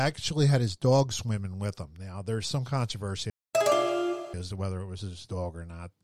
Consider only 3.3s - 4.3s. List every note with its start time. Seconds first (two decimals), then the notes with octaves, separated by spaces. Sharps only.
3.55 E5
3.60 G#4
3.66 D5
3.72 F4